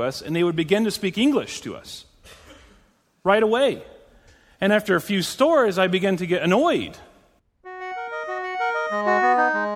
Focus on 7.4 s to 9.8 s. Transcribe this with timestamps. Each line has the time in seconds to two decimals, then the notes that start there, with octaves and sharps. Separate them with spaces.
7.65 F#4
7.81 F#5
7.96 A#4
8.12 D#5
8.28 F#4
8.43 F#5
8.60 A#4
8.74 D#5
8.91 G#3
9.06 F#4
9.22 B3
9.37 D#4
9.54 G#3